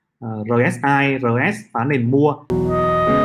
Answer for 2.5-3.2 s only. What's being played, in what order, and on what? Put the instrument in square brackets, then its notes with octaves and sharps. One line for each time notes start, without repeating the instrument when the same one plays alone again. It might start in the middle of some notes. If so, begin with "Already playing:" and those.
Already playing: [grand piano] E2 B2 F#3
[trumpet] D#5
[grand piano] C#3 G#3 B3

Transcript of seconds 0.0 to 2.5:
ờ, uh, RSI, RS phá nền mua.